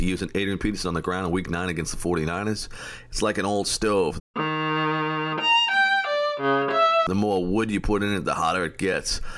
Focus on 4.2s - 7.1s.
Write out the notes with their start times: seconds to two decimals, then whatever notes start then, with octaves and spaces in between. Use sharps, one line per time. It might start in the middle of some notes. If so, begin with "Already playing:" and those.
4.35 D#3
5.40 A#5
5.70 G5
6.07 D5
6.41 C#3
6.71 E5